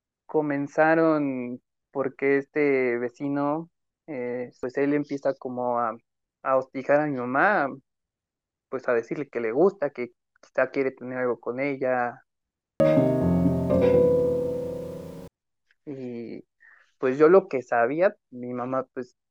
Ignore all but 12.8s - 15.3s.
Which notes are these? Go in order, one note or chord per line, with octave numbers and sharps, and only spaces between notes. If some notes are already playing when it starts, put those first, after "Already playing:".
Already playing: D#3 A#3 C#5 D#5
C3
F2
C3
F#2 C5 D5
B4
E3 B4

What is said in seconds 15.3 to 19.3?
Y pues yo lo que sabía, mi mamá pues